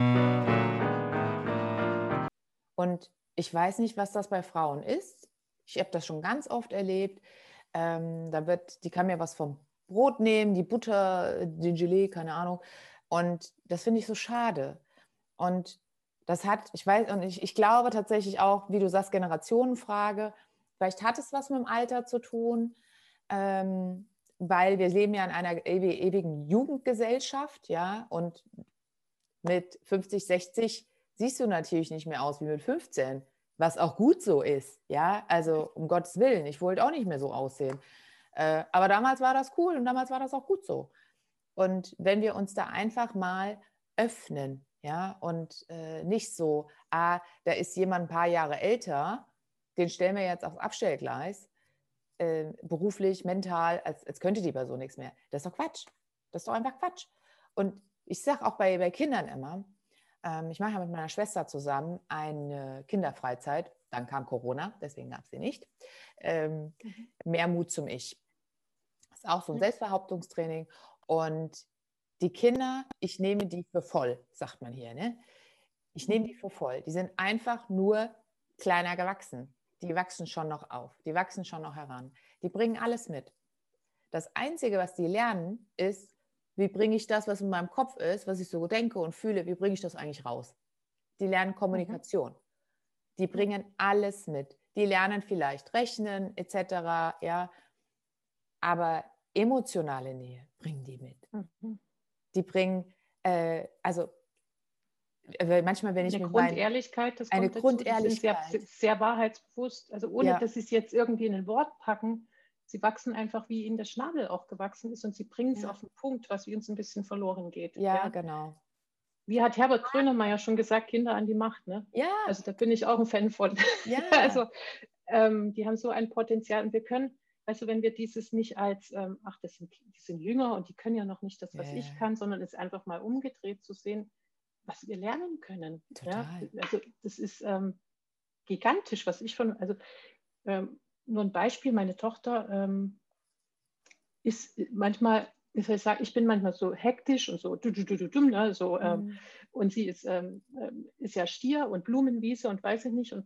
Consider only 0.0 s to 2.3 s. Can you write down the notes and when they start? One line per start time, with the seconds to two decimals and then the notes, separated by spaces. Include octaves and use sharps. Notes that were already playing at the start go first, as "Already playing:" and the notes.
Already playing: B2
0.15 F#3 B3 D4
0.46 A#2 D3 F#3 A3
0.80 D#3 G#3 B3 D4
1.12 A2 D#3 G#3 B3
1.45 A2 F3 A#3 D4
1.78 F3 A#3 D4 F4
2.10 C3 D#3 G3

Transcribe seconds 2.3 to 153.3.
Und ich weiß nicht, was das bei Frauen ist. Ich habe das schon ganz oft erlebt. Ähm, da wird, die kann mir was vom Brot nehmen, die Butter, den Gelee, keine Ahnung. Und das finde ich so schade. Und das hat, ich weiß, und ich, ich glaube tatsächlich auch, wie du sagst, Generationenfrage. Vielleicht hat es was mit dem Alter zu tun, ähm, weil wir leben ja in einer ewigen Jugendgesellschaft, ja, und mit 50, 60 siehst du natürlich nicht mehr aus wie mit 15, was auch gut so ist. Ja, also um Gottes Willen, ich wollte auch nicht mehr so aussehen. Äh, aber damals war das cool und damals war das auch gut so. Und wenn wir uns da einfach mal öffnen, ja, und äh, nicht so, ah, da ist jemand ein paar Jahre älter, den stellen wir jetzt aufs Abstellgleis, äh, beruflich, mental, als, als könnte die Person nichts mehr. Das ist doch Quatsch. Das ist doch einfach Quatsch. Und ich sage auch bei, bei Kindern immer, ich mache ja mit meiner Schwester zusammen eine Kinderfreizeit. Dann kam Corona, deswegen gab es sie nicht. Ähm, mhm. Mehr Mut zum Ich. Das ist auch so ein. Selbstbehauptungstraining. Und die Kinder, ich nehme die für voll, sagt man hier. Ne? Ich nehme die für voll. Die sind einfach nur kleiner gewachsen. Die wachsen schon noch auf. Die wachsen schon noch heran. Die bringen alles mit. Das Einzige, was die lernen, ist, wie bringe ich das, was in meinem Kopf ist, was ich so denke und fühle, wie bringe ich das eigentlich raus? Die lernen Kommunikation. Mhm. Die bringen alles mit. Die lernen vielleicht rechnen etc. Ja, aber emotionale Nähe bringen die mit. Mhm. Die bringen, äh, also weil manchmal, wenn ich eine Grundehrlichkeit, das eine Grundehrlichkeit, sehr, sehr, wahrheitsbewusst, also ohne ja. dass sie es jetzt irgendwie in ein Wort packen, sie wachsen einfach, wie ihnen der Schnabel auch gewachsen ist und sie bringen es ja. auf den Punkt, was uns ein bisschen verloren geht. Ja, ja, genau. Wie hat Herbert Grönemeyer schon gesagt, Kinder an die Macht, ne? Ja. Also da bin ich auch ein Fan von. Ja. also ähm, die haben so ein Potenzial und wir können, also wenn wir dieses nicht als, ähm, ach, das sind, die sind jünger und die können ja noch nicht das, was ja. ich kann, sondern es einfach mal umgedreht zu sehen, was wir lernen können. Total. Ja? Also das ist ähm, gigantisch, was ich schon, also ähm, nur ein Beispiel, meine Tochter ähm, ist manchmal, ich, sagen, ich bin manchmal so hektisch und so, du, du, du, du, ne, so ähm, mhm. und sie ist, ähm, ähm, ist ja Stier und Blumenwiese und weiß ich nicht und